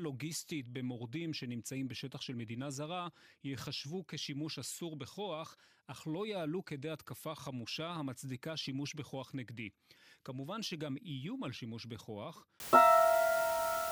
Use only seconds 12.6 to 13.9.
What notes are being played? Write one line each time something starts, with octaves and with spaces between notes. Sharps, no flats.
E5 F5 A#5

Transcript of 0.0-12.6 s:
לוגיסטית במורדים שנמצאים בשטח של מדינה זרה ייחשבו כשימוש אסור בכוח, אך לא יעלו כדי התקפה חמושה המצדיקה שימוש בכוח נגדי. כמובן שגם איום על שימוש בכוח